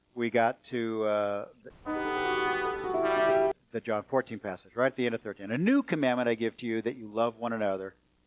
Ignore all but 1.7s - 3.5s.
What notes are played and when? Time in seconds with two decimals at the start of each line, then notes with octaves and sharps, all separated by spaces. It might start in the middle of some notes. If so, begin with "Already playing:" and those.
1.86 B3 D#4
1.95 G4
2.05 A4
2.15 G4
2.25 F#4
2.45 G4
2.65 A4
2.73 G4
2.84 F#4
2.94 E4
3.03 G3
3.17 E4
3.28 G4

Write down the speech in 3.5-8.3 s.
the, John 14 passage, right at the end of 13. A new commandment I give to you that you love one another